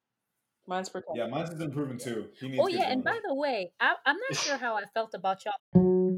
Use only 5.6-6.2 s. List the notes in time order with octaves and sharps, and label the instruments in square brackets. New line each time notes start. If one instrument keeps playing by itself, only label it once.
[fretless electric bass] F#3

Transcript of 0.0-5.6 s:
Mine's for Yeah, mine's an improvement too. oh yeah, and by the way, I, am not sure how I felt about y'all